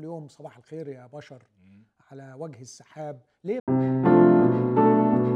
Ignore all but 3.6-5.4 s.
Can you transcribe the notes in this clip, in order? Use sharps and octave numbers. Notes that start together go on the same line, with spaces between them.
C3
F3 A3 D4 F4
B2
A3 D4 A4
B2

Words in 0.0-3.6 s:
يوم صباح الخير يا بشر. على وجه السحاب ليه